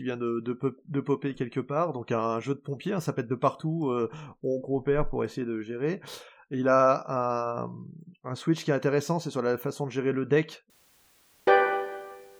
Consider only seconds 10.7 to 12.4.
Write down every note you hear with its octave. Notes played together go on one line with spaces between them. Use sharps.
G4 B4 D5 G5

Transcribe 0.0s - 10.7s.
vient de de, pop- de popper quelque part. Donc un jeu de pompier, hein, ça peut de partout, euh, on coopère pour essayer de gérer. Il a un, switch qui est intéressant, c'est sur la façon de gérer le deck